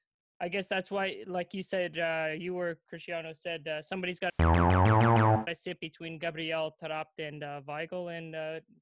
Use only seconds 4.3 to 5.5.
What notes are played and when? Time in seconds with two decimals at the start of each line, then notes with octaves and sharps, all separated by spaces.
4.39 E2
4.54 F2
4.70 F#2
4.85 A2
5.01 A#2
5.16 A2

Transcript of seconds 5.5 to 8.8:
to sit between Gabriel Taarabt and uh, Weigl, and uh,